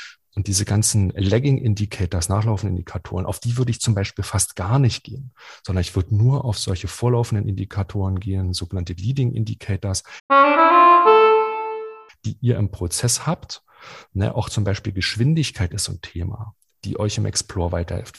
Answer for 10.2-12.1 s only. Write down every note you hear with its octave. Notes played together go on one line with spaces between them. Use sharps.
C#4
D4
E4
F4
A4